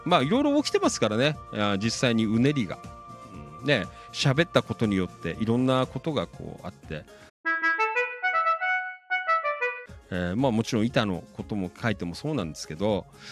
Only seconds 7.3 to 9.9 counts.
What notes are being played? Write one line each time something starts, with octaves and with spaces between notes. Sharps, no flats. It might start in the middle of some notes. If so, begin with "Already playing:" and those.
E4
E4
A4
B4
F#5
E5
E5
F#5
F#5
E5
D5
B4